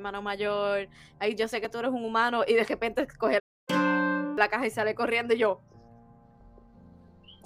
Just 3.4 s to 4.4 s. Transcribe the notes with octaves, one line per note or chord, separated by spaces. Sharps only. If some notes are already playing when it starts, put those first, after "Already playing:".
F#3 D4 C5